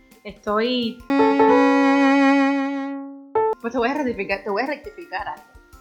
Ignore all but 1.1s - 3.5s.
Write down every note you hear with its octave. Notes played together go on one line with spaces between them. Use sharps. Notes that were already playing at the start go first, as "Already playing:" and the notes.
Already playing: C#4
A4
A4
C#4 B4
A4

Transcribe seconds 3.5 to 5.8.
Pues te voy a rectificar, te voy a rectificar algo.